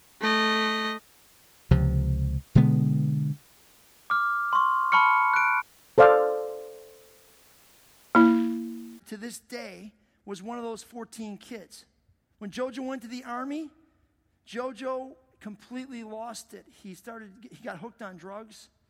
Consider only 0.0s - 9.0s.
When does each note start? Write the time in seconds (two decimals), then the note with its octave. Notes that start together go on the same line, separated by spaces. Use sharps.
0.21 A3 D#5
1.71 C#2 C3 F3
2.55 B2 D3 G#3 B3
4.10 D6 F6
4.53 C6 C#6
4.92 A5 B5 C#6 F6 C#7
5.34 F#6 D7
5.98 A4 C5 D5 F5
8.15 A#3 E4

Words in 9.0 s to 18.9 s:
to this day, was one of those 14 kids. When Jojo went to the army, Jojo completely lost it. He started he got hooked on drugs